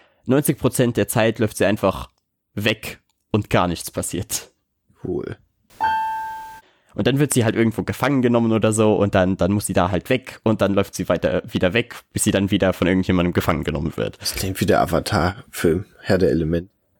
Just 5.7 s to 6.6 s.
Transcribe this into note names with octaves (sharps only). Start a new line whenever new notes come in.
A5 G6